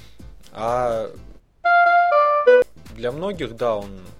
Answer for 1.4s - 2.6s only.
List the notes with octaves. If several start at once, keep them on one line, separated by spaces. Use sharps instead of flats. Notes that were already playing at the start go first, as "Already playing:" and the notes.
F5
F5
D5
B4